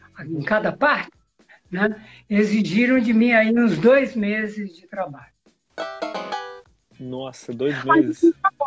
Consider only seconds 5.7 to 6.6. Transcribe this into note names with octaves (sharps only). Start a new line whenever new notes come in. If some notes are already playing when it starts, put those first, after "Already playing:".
G4 E5 F#5
A3 D#4 E5 F5
E3 F#3 G#3 B3 C4
G4 B4 F#5 G#5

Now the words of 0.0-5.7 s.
em cada parte, né? exigiram de mim aí uns dois meses de trabalho.